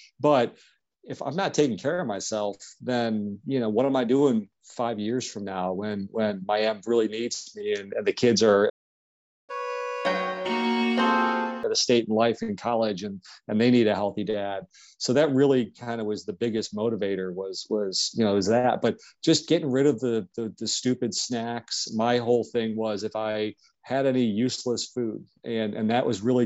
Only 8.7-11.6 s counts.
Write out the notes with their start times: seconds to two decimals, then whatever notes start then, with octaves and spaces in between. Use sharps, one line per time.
9.49 B4 C#5
10.05 F#3 G5
10.45 A#3 D#4 F#4
10.97 C4 F4 G#4 A4 C5